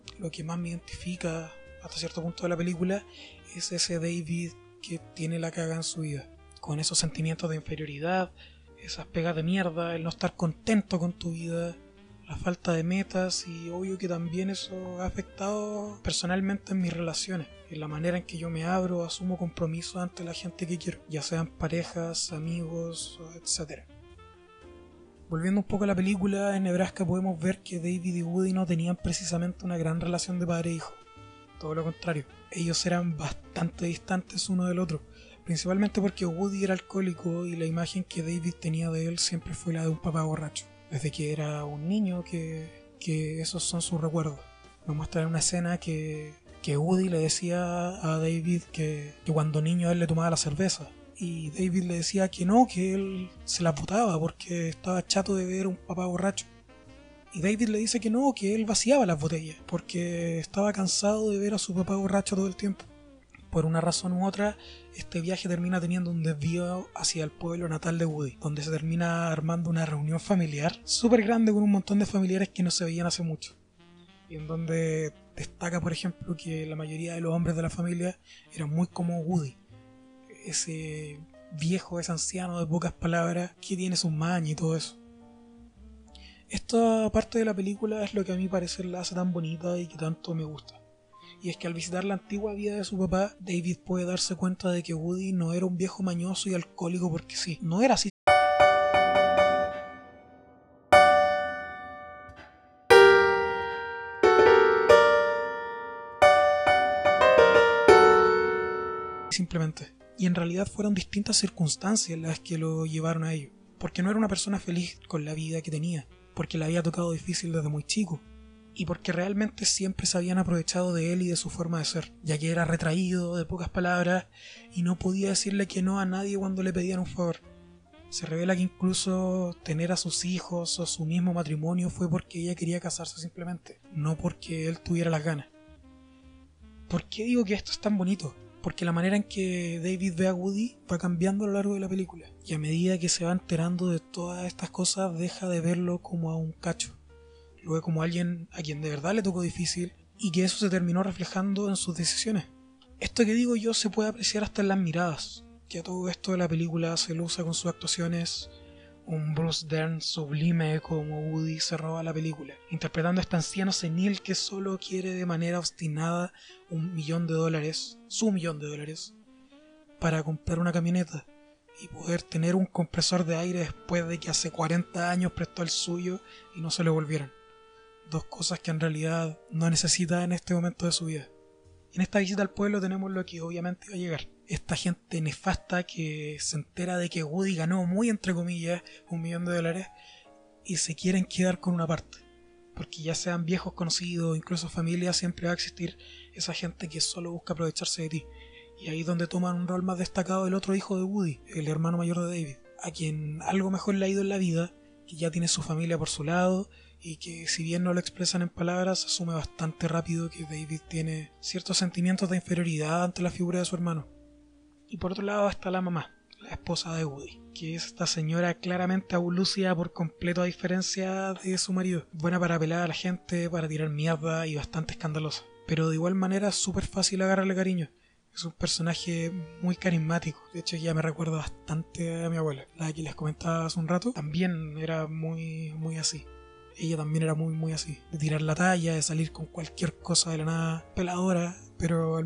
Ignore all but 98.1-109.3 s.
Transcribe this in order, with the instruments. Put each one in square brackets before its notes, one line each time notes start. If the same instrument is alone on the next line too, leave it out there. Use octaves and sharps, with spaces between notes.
[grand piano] D5 F#5
D5 F#5
D5 F#5
D5 F#5
D5 F#5
D5 F#5
G4 A#4
F#4 A4
A4
G4 A#4
A#4 D5
D5 F#5
D5 F#5
D5 F#5
C5 D#5
A#4 D5
A#4 D5
F#4 A4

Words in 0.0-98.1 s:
lo que más me identifica hasta cierto punto de la película es ese David que tiene la caga en su vida. Con esos sentimientos de inferioridad, esas pegas de mierda, el no estar contento con tu vida, la falta de metas y obvio que también eso ha afectado personalmente en mis relaciones, en la manera en que yo me abro, asumo compromisos ante la gente que quiero, ya sean parejas, amigos, etc. Volviendo un poco a la película, en Nebraska podemos ver que David y Woody no tenían precisamente una gran relación de padre e hijo. Todo lo contrario, ellos eran bastante distantes uno del otro, principalmente porque Woody era alcohólico y la imagen que David tenía de él siempre fue la de un papá borracho desde que era un niño que, que esos son sus recuerdos. Nos muestra una escena que, que Woody le decía a David que, que cuando niño él le tomaba la cerveza. Y David le decía que no, que él se la putaba porque estaba chato de ver a un papá borracho. Y David le dice que no, que él vaciaba las botellas porque estaba cansado de ver a su papá borracho todo el tiempo por una razón u otra, este viaje termina teniendo un desvío hacia el pueblo natal de Woody, donde se termina armando una reunión familiar súper grande con un montón de familiares que no se veían hace mucho. Y en donde destaca, por ejemplo, que la mayoría de los hombres de la familia eran muy como Woody. Ese viejo, ese anciano de pocas palabras que tiene sus mañas y todo eso. Esta parte de la película es lo que a mi parecer la hace tan bonita y que tanto me gusta y es que al visitar la antigua vida de su papá, David puede darse cuenta de que Woody no era un viejo mañoso y alcohólico porque sí, no era así